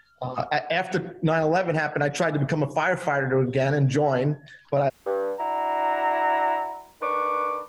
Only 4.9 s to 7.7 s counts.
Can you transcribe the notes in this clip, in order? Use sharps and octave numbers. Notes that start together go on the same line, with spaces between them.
G2
D4 E4 F#4 A#5
D#3 D4 B4 C#6 D6